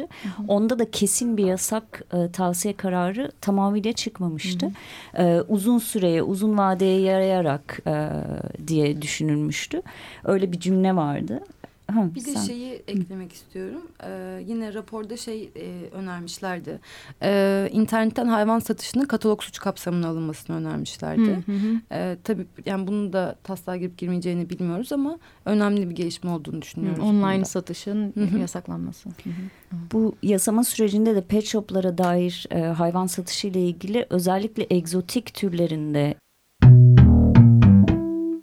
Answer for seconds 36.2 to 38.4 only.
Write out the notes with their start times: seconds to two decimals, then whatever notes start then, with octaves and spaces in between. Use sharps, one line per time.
36.62 B2
36.97 D#1
37.35 A#2
37.62 G2
37.88 E4